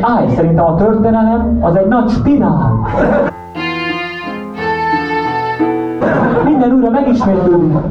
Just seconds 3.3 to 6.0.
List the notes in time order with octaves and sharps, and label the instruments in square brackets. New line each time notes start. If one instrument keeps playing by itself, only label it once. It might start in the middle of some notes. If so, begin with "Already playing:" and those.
Already playing: [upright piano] F2
[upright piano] E3 B3 [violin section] F4
[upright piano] F3
G#3 C4
[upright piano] E2 [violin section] A4
[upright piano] D3 F3
B2
B3 E4 A4